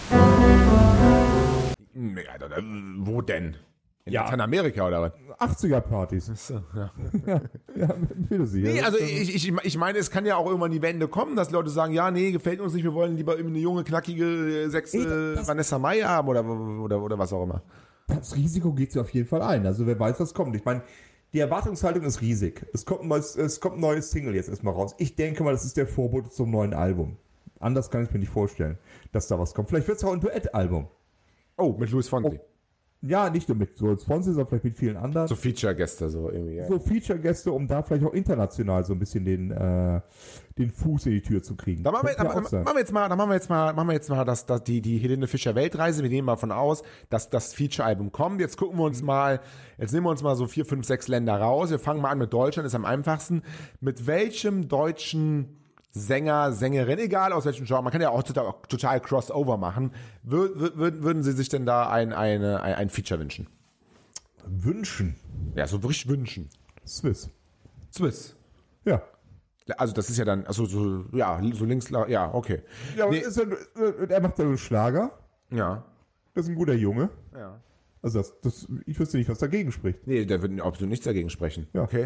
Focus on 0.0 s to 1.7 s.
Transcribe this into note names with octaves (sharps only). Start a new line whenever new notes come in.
G1 F2 C3 B3
C2 B2 B3
G1 G2 A3
C2 C3 B3
D2 C3